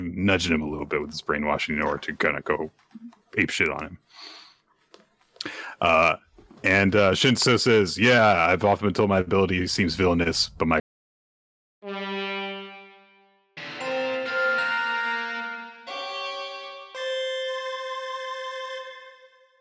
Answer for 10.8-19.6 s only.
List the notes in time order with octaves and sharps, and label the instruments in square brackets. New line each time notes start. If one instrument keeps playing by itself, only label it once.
[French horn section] G3
[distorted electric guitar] E2 D3
[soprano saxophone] C4 [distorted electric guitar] F4 A#4 [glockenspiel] A6 E7
[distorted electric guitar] A#3 G4 [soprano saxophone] C5 [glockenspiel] F6 A6
[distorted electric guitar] A#3 [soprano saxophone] A#5 [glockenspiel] F#6 A#6 F7
[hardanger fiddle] G4 C#5
[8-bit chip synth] C5 C6 A6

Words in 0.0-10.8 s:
nudging him a little bit with his brainwashing in order to kind of go ape shit on him. Uh, and uh, Shinso says, "Yeah, I've often been told my ability seems villainous, but my